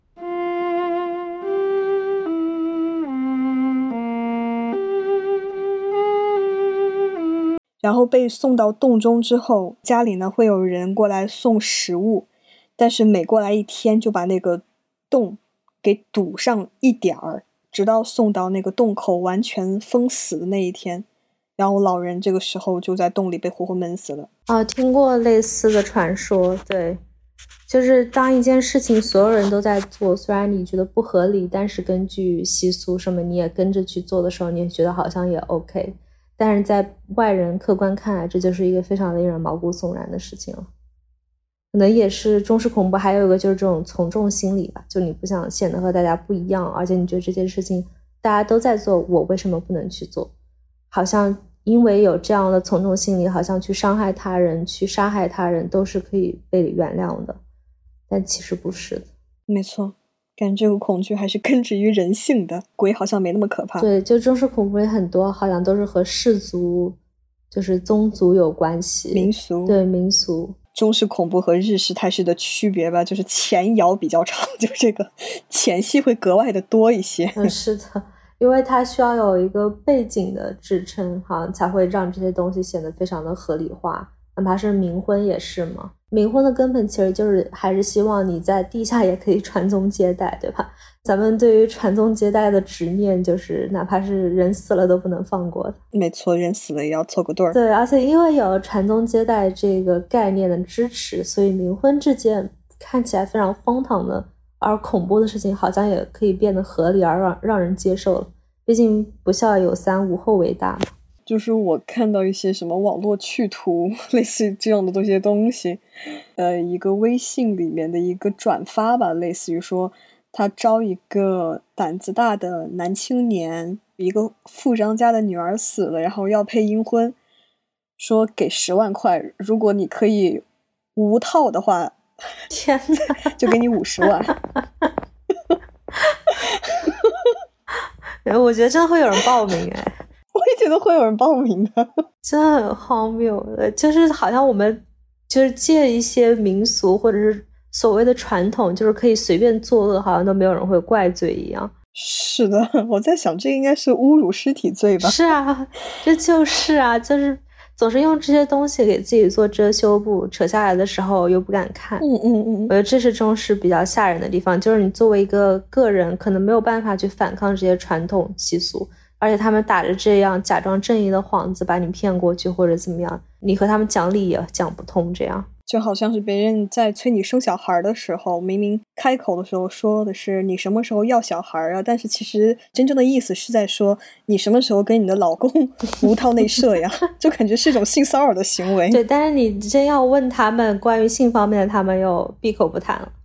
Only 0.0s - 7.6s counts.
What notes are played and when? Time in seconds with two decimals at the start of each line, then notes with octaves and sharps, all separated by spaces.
0.21 F4
1.44 G4
2.26 E4
3.08 C4
3.90 A#3
4.73 G4
5.53 G4
5.94 G#4
6.36 G4
7.17 E4